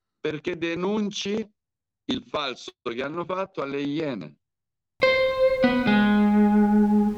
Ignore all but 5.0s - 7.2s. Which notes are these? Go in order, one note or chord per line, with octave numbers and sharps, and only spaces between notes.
C5
B3
G#3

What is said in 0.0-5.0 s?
perché denunci il falso che hanno fatto alle Iene.